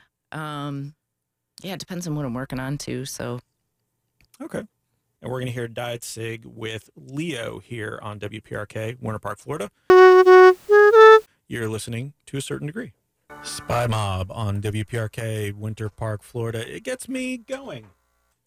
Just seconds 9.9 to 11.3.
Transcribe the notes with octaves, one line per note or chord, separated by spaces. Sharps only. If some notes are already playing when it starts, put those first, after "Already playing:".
Already playing: F#4
F#4
G#4
A#4
A4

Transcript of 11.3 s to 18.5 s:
You're listening to a certain degree. Spymob on WPRK, Winter Park, Florida. It gets me going.